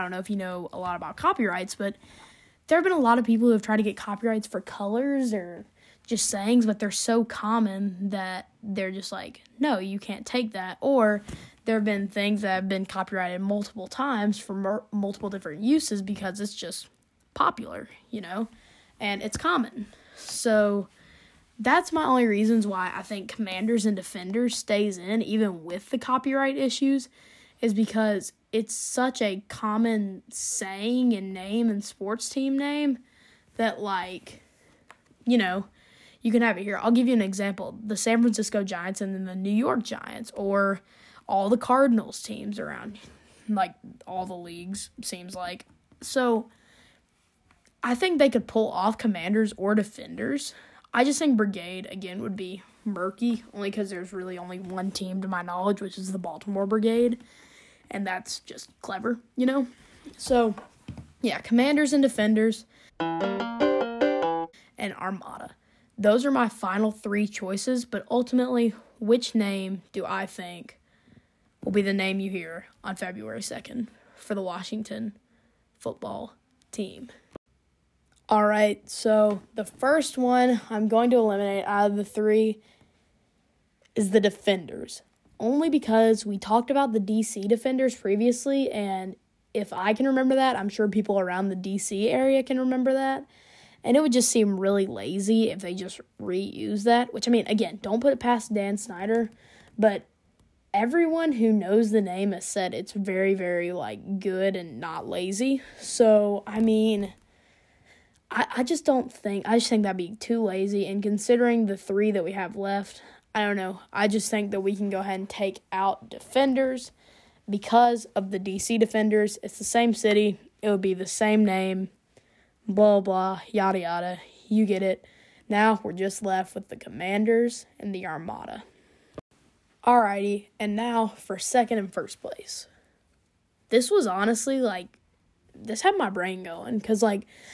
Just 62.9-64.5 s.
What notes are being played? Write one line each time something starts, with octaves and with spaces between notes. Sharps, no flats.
E3
G3 A#3
A#3
D4 G4 C5
A#3
D4 G4 C5
E3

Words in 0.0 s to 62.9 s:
don't know if you know a lot about copyrights, but there have been a lot of people who have tried to get copyrights for colors or just sayings, but they're so common that they're just like, no, you can't take that. Or there have been things that have been copyrighted multiple times for mer- multiple different uses because it's just popular, you know, and it's common. So that's my only reasons why I think Commanders and Defenders stays in even with the copyright issues is because it's such a common saying and name and sports team name that like you know you can have it here. I'll give you an example. The San Francisco Giants and then the New York Giants or all the Cardinals teams around like all the leagues seems like. So I think they could pull off commanders or defenders. I just think brigade again would be murky only cuz there's really only one team to my knowledge which is the Baltimore Brigade and that's just clever, you know? So yeah, commanders and defenders